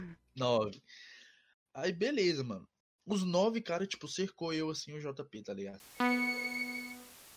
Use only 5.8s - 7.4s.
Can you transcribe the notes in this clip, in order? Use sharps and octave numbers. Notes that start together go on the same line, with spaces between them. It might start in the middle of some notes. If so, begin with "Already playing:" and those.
B3 C#7